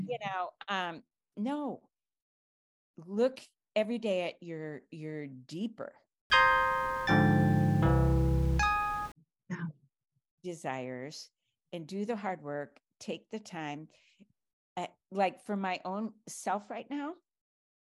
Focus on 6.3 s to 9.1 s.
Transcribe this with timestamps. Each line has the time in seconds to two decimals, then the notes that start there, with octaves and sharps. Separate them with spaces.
6.32 C5 A#5 C6 D#6 G6 G#6
7.07 G#2 D3 F3 G5 A6
7.82 C2 E3
8.59 G#5 D#6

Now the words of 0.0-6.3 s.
you know, um, no. Look every day at your your deeper